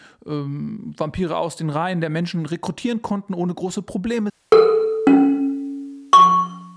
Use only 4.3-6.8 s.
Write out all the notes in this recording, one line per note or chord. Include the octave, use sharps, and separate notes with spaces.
A4
C#4
C#6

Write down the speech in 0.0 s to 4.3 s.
ähm, Vampire aus den Reihen der Menschen rekrutieren konnten, ohne große Probleme.